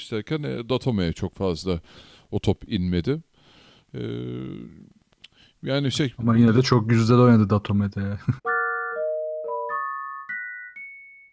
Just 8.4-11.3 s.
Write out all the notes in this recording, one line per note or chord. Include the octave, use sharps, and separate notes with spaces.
A#4 F#5 D6 F6 F#6 A6
A#4 D#5
A#4 D5 B5
C#6 D#6 A6
F#6 A#6 B6
C#7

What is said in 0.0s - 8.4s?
isterken e, Datome'ye çok fazla o top inmedi. E, yani şey Ama yine de çok güzel oynadı Datome'de.